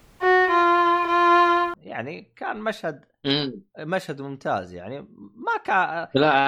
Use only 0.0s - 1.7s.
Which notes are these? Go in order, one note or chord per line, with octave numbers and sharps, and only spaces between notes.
F#4
F4
F4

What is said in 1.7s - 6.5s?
يعني كان مشهد مم. مشهد ممتاز يعني. ما كان لا